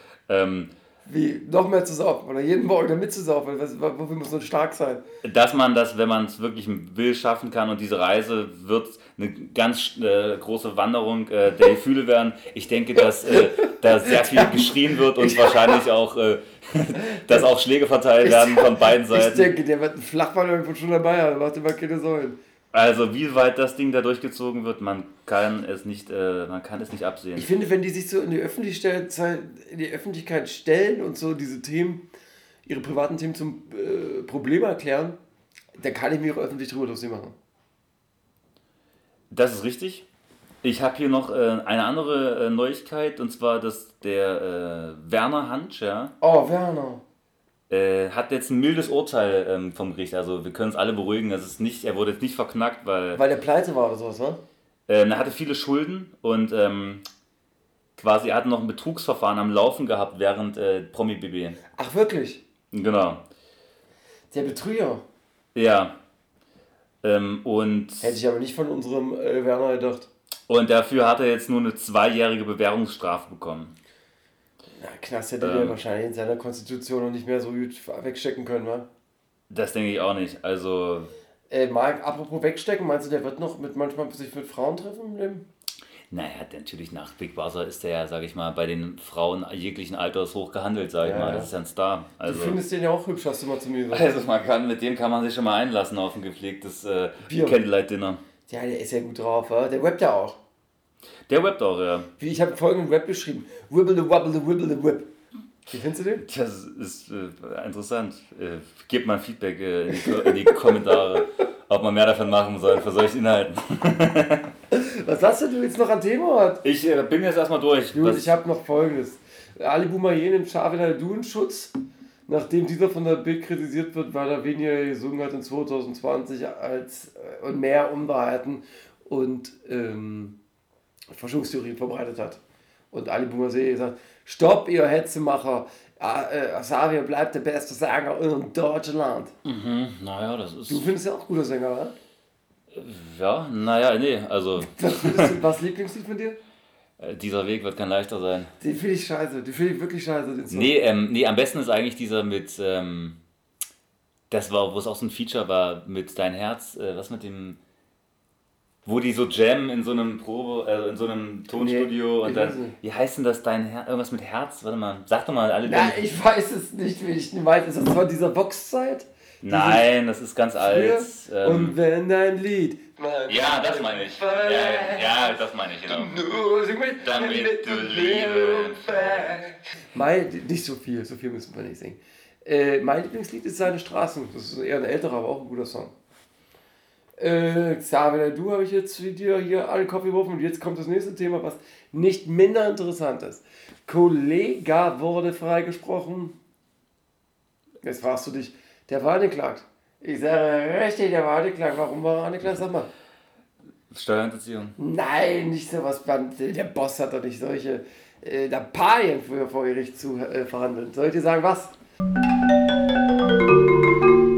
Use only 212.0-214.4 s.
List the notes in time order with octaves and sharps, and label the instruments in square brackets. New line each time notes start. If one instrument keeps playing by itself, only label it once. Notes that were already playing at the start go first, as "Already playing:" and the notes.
Already playing: [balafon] F#3
B3
G#5
G5
B3
D5
B3 C#5
C5
B3
B4
F#3 B4
A#4
F4
D3 F#4
F4
D3
F4
E4
A#3 F#4
F4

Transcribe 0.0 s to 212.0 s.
Ähm, Wie, noch mehr zu saufen oder jeden Morgen damit zu saufen. Was, wofür muss man stark sein? dass man das, wenn man es wirklich will, schaffen kann und diese Reise wird eine ganz äh, große Wanderung äh, der Gefühle werden. Ich denke, dass äh, da sehr viel geschrien wird und wahrscheinlich auch, äh, dass auch Schläge verteilt werden von beiden Ich Seiten. denke, der wird einen Flachball irgendwo schon dabei haben, macht immer keine Säulen. Also wie weit das Ding da durchgezogen wird, man kann es nicht, äh, man kann es nicht absehen. Ich finde, wenn die sich so in die Öffentlichkeit, in die Öffentlichkeit stellen und so diese Themen, ihre privaten Themen zum äh, Problem erklären, dann kann ich mich auch öffentlich drüber lustig machen. Das ist richtig. Ich habe hier noch äh, eine andere äh, Neuigkeit und zwar, dass der äh, Werner Hansch, ja, Oh, Werner. Äh, hat jetzt ein mildes Urteil ähm, vom Gericht. Also wir können uns alle beruhigen, das ist nicht, er wurde jetzt nicht verknackt, weil Weil der pleite war oder sowas, ne? ähm, er hatte viele Schulden und ähm, quasi er hat noch ein Betrugsverfahren am Laufen gehabt während äh, Promi BB. Ach, wirklich? Genau. Der Betrüger. Ja. Ähm, und Hätte ich aber nicht von unserem äh, Werner gedacht. Und dafür hat er jetzt nur eine zweijährige Bewährungsstrafe bekommen. Na, Knast hätte Ähm. der wahrscheinlich in seiner Konstitution noch nicht mehr so gut wegstecken können, wa? Das denke ich auch nicht. Also, Äh, Marc, apropos wegstecken, meinst du, der wird noch mit manchmal sich mit Frauen treffen im Leben? naja, natürlich nach Big Brother ist der ja, sag ich mal, bei den Frauen jeglichen Alters hoch gehandelt, sag ich Ja, mal. Das ist ja ein Star. Du Also, findest den ja auch hübsch, hast du mal zu mir gesagt. also man kann, mit dem kann man sich schon mal einlassen auf ein gepflegtes äh. Candlelight-Dinner. Ja, der ist ja gut drauf, wa? Der rappt ja auch. Der rappt auch, ja. Wie, ich habe folgenden Rap geschrieben. Wibble wobble wibble whip. Wie findest du den? Das ist äh, interessant. Äh, gebt mal Feedback äh, in, die, in die Kommentare, ob man mehr davon machen soll für solche Inhalten. Was hast denn du jetzt noch an Thema? Ich äh, bin jetzt erstmal durch. Gut, ich habe noch folgendes. Ali Boumaier nimmt scharf in Duenschutz, nachdem dieser von der Bild kritisiert wird, weil er weniger gesungen hat in 2020 als äh, und mehr Unwahrheiten und ähm, Verschwörungstheorien verbreitet hat. Und Ali Boumaier sagt, stopp ihr Hetzemacher, Ah, äh, Xavier bleibt der beste Sänger in Deutschland. naja, das ist. Du findest ja auch guter Sänger, oder? Ja, naja, nee, also Was, du, was Lieblingslied von dir? äh, dieser Weg wird kein leichter sein. Den finde ich scheiße, den finde ich wirklich scheiße. Den Song. Nee, ähm, nee, am besten ist eigentlich dieser mit, ähm, das war, wo es auch so ein Feature war, mit Dein Herz, äh, was mit dem, wo die so jammen in so einem Probe, also in so einem Tonstudio Nee, und dann, wie heißt denn das, Dein Herz, irgendwas mit Herz, warte mal, sag doch mal alle. Na, ich weiß es nicht, wie ich weiß. Ist das von dieser Boxzeit? Nein, das ist ganz alt. Ähm, Und wenn dein Lied. ja, das meine ich. Ja, ja, ja, das meine ich, genau. Nur sing mit, Damit damit du Liebe Mein, nicht so viel, so viel müssen wir nicht singen. Äh, mein Lieblingslied ist Seine Straßen. Das ist eher ein älterer, aber auch ein guter Song. Äh, Xavier, du habe ich jetzt wie dir hier alle Kopf geworfen und jetzt kommt das nächste Thema, was nicht minder interessant ist. Kollega wurde freigesprochen. Jetzt fragst du dich, der war angeklagt. Ich sage richtig, der war angeklagt. Warum war er angeklagt? Sag mal. Steuerhinterziehung. Nein, nicht sowas. Der Boss hat doch nicht solche äh, Lappalien früher vor Gericht zu äh, verhandeln. Soll ich dir sagen, was?